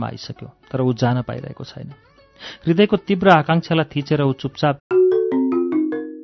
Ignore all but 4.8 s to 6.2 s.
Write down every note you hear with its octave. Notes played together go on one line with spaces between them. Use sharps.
F#4
A4
C4
F4
D#4
A#4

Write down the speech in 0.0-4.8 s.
आइसक्यो तर ऊ जान पाइरहेको छैन। हृदयको तीव्र आकाङ्क्षालाई थिचेर ऊ चुपचाप